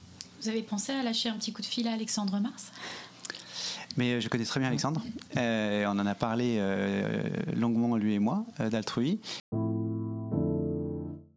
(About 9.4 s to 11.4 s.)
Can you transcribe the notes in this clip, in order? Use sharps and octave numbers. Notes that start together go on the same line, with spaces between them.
A2 F3 C4 E4
F2 D3 A3 E4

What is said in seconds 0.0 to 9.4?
Vous avez pensé à lâcher un petit coup de fil à Alexandre Mars? Mais euh, je connais très bien Alexandre. Euh, on en a parlé euh, longuement, lui et moi, euh, d'Altrui.